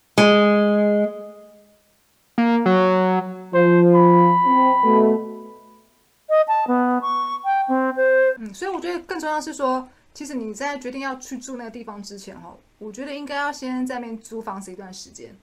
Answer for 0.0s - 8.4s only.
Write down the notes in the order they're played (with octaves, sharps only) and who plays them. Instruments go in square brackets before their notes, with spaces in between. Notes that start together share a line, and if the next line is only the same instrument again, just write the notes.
[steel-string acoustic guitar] G#3
[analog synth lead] A#3
F#3
[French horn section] F3 [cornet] C5
[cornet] B5
[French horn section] C4
B2 A3
[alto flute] D#5
A5
B3
C#6
G5
C4
C5